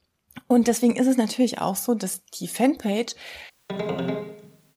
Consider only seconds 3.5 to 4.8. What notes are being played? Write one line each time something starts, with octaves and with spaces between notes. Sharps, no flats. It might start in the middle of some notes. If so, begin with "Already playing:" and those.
G3
G#3
F2
C3
G#3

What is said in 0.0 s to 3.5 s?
Und deswegen ist es natürlich auch so, dass die Fanpage